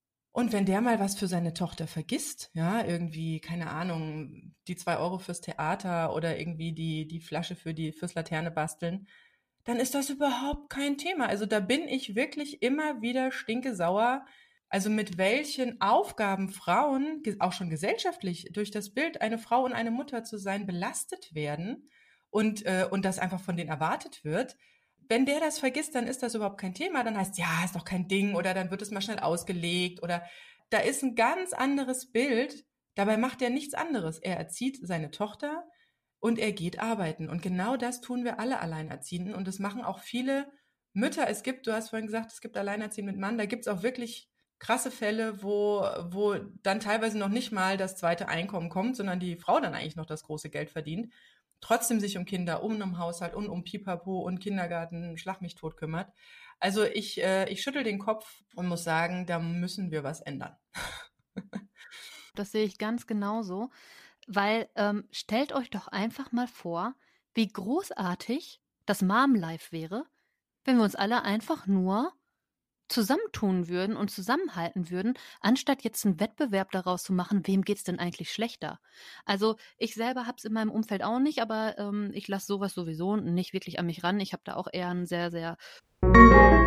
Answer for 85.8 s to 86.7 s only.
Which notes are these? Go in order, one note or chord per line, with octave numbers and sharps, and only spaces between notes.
A#1 F#3
A#3 C#6 A#6
G3 G#4 C5 C#6
E4